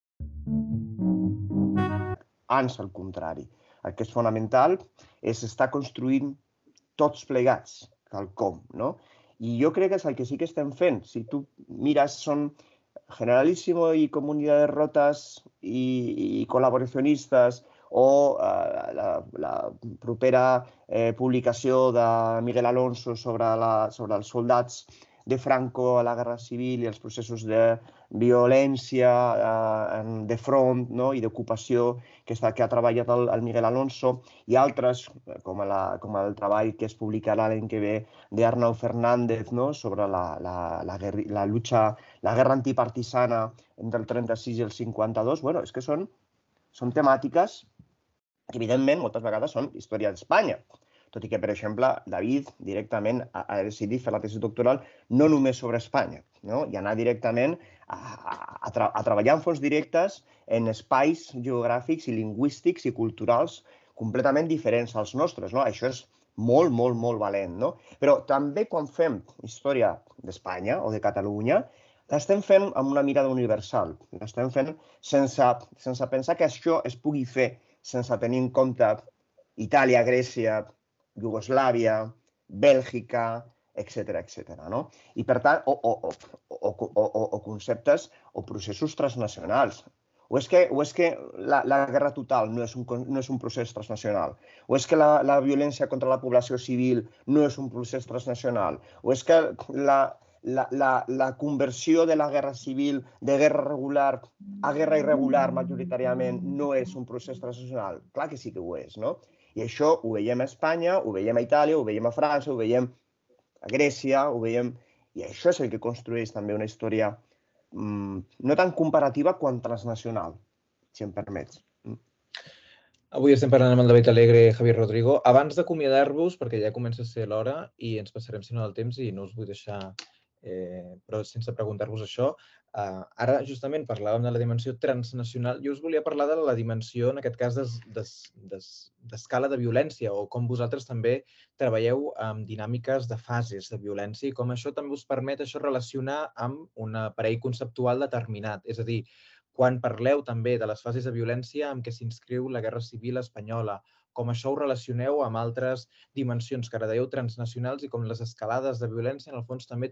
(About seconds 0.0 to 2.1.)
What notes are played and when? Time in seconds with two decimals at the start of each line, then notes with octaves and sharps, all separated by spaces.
0.20 D2
0.47 D3 A3
0.73 A2
0.99 F#3 C4 D#4
1.25 G2
1.50 D3 G3 C4 D#4
1.76 G2 F#4
1.88 D#4
1.99 F#4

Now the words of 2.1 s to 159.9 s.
La, Ans, al contrari. El que és fonamental és estar construint tots plegats quelcom, no? I jo crec que és el que sí que estem fent. Si tu mires, són Generalísimo i Comunitat de Rotes i, i col·laboracionistes o eh, la, la propera eh, publicació de Miguel Alonso sobre, la, sobre els soldats de Franco a la Guerra Civil i els processos de violència eh, de front no? i d'ocupació que, està, que ha treballat el, el Miguel Alonso i altres, com, la, com el treball que es publicarà l'any que ve d'Arnau Fernández no? sobre la, la, la, guerra, la, lucha, la guerra antipartisana entre el 36 i el 52, bueno, és que són, són temàtiques que, evidentment, moltes vegades són història d'Espanya tot i que, per exemple, David directament ha, ha decidit fer la tesi doctoral no només sobre Espanya, no? i anar directament a, a, tra a treballar en fons directes en espais geogràfics i lingüístics i culturals completament diferents als nostres. No? Això és molt, molt, molt valent. No? Però també quan fem història d'Espanya o de Catalunya, l'estem fent amb una mirada universal. L'estem fent sense, sense pensar que això es pugui fer sense tenir en compte Itàlia, Grècia, Iugoslàvia, Bèlgica, etc etc. no? I per tant, o, o, o, o, o, conceptes o processos transnacionals. O és que, o és que la, la guerra total no és, un, no és un procés transnacional? O és que la, la violència contra la població civil no és un procés transnacional? O és que la, la, la, la conversió de la guerra civil de guerra regular a guerra irregular majoritàriament no és un procés transnacional? Clar que sí que ho és, no? I això ho veiem a Espanya, ho veiem a Itàlia, ho veiem a França, ho veiem a Grècia, ho veiem... I això és el que construeix també una història mmm, no tan comparativa quan transnacional, si em permets. Mm. Avui estem parlant amb el David Alegre i Javier Rodrigo. Abans d'acomiadar-vos, perquè ja comença a ser l'hora i ens passarem, si no, del temps i no us vull deixar eh, però sense preguntar-vos això, eh, ara justament parlàvem de la dimensió transnacional. Jo us volia parlar de la dimensió, en aquest cas, d'escala de violència o com vosaltres també treballeu amb dinàmiques de fases de violència i com això també us permet això relacionar amb un aparell conceptual determinat. És a dir, quan parleu també de les fases de violència amb què s'inscriu la Guerra Civil Espanyola com això ho relacioneu amb altres dimensions que ara dèieu transnacionals i com les escalades de violència en el fons també